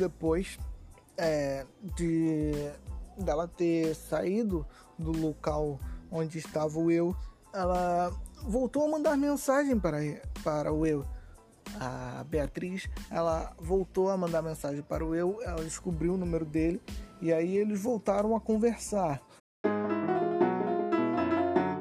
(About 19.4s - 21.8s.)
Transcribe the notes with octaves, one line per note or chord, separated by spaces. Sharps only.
G#2 G#3 G#4
G#2
E4
E3
F#4
F4
G#3
F4
B2 F#3 F#4
G#3
F4
G#3
E4
B2
F4
F#2 E4
E4
F#2 F4
D3 F#3 F#4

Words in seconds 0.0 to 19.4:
depois é, de dela ter saído do local onde estava o eu, ela voltou a mandar mensagem para, para o eu. A Beatriz, ela voltou a mandar mensagem para o eu, ela descobriu o número dele e aí eles voltaram a conversar.